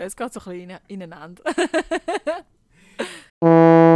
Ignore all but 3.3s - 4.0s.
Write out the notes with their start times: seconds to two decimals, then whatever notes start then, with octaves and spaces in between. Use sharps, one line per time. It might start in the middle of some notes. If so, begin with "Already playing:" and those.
3.43 E3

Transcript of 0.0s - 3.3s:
Es geht so ein bisschen ine- ineinander.